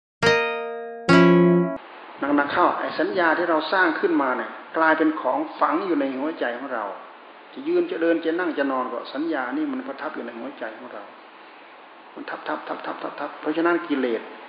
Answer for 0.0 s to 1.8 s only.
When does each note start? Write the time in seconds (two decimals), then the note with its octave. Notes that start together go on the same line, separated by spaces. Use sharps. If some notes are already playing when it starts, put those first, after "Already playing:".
0.23 A#3 D#5
1.09 F3 C#4 E4